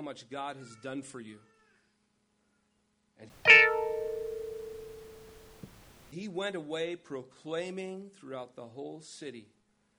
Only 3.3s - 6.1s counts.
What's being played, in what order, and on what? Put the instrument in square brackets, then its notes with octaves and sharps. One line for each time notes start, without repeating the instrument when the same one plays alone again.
[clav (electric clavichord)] A4 A#4 D#5